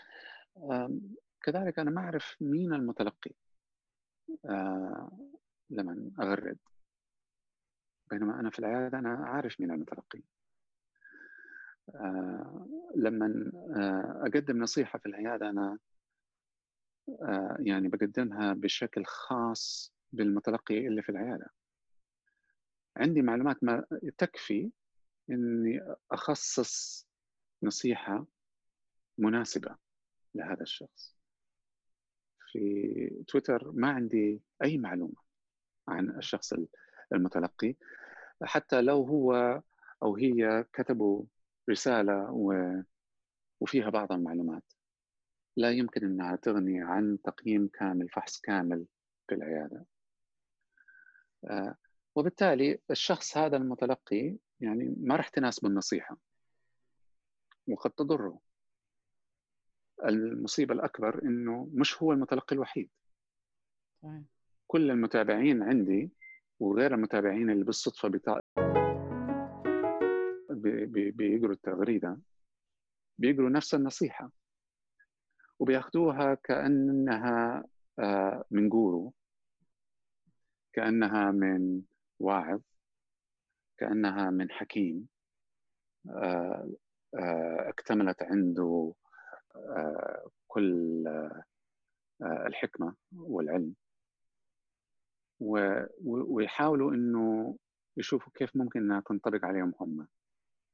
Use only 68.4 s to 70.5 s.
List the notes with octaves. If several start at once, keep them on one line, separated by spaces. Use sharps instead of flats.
F#1 F#2 C#3 E3 A#4 C#5
G#4 B4
B3
C#4
D#4 F#4
E4 G#4
F#4 A#4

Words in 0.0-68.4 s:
كذلك أنا ما أعرف مين المتلقي. لما أغرد. بينما أنا في العياده أنا عارف مين المتلقي. لما أقدم نصيحة في العيادة أنا يعني بقدمها بشكل خاص بالمتلقي اللي في العيادة. عندي معلومات ما تكفي إني أخصص نصيحة مناسبة لهذا الشخص. في تويتر ما عندي أي معلومة عن الشخص المتلقي. حتى لو هو أو هي كتبوا رسالة و... وفيها بعض المعلومات لا يمكن إنها تغني عن تقييم كامل فحص كامل في العيادة. وبالتالي الشخص هذا المتلقي يعني ما راح تناسبه النصيحة وقد تضره. المصيبة الأكبر إنه مش هو المتلقي الوحيد. كل المتابعين عندي وغير المتابعين اللي بالصدفة بتا...